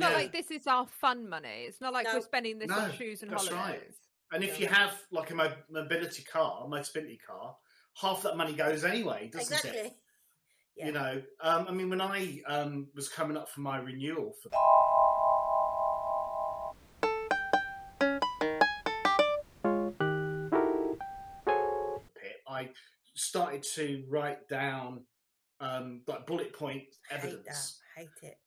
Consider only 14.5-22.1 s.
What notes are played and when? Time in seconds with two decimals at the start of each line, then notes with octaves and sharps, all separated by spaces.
14.52 D#5 E5 G5 G#5 B5 C6
17.03 A4
17.31 G5
17.53 G5
18.01 C#4
18.22 B5
18.41 D#3
18.61 G#5
18.86 A4
19.05 G4
19.19 D5
19.64 G#3 F4 C#5
20.00 D#3 G4 F#6
20.52 D#4 E4 F#4 G4 A4 A#4
21.01 G5
21.47 F#4 G#4 A4 C5 C#5 G#5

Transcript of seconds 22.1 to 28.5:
PIP, I started to write down um, like bullet point Hate that. evidence, Hate it.